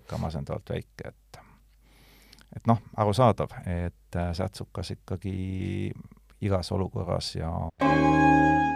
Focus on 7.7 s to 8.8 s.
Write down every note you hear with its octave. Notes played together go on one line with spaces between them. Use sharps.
D#2 C#4 C5 G#5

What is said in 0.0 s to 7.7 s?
ikka masendavalt väike, et et noh, arusaadav, et särtsukas ikkagi igas olukorras ja